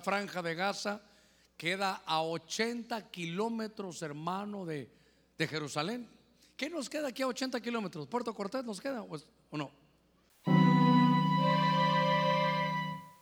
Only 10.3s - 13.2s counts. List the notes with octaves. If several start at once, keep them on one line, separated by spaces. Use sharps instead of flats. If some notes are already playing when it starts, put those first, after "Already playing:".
D#3 F#3 B3 C4 B5
C5 D5 C6